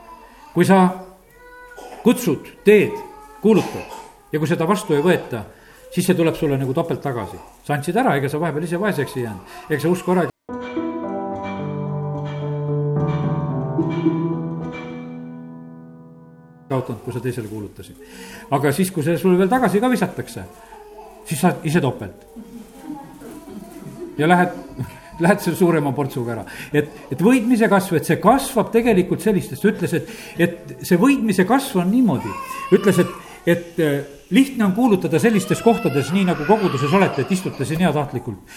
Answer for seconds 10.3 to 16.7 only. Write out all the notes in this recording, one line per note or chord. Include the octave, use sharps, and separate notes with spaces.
B3
E4
G3
G2
D3
D3
D3
D3
D3
E2
E2
C3
E3
E3
B3
B3